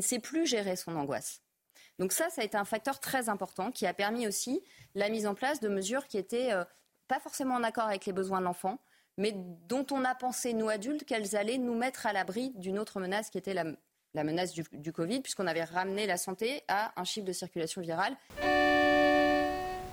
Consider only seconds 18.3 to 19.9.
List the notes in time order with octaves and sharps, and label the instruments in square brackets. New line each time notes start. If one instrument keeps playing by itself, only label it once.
[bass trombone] D4 [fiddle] F#4 [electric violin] D5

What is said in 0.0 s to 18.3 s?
ne sait plus gérer son angoisse. Donc ça, ça a été un facteur très important qui a permis aussi la mise en place de mesures qui étaient euh, pas forcément en accord avec les besoins de l'enfant, mais dont on a pensé, nous adultes, qu'elles allaient nous mettre à l'abri d'une autre menace qui était la, menace du, du Covid, puisqu'on avait ramené la santé à un chiffre de circulation virale,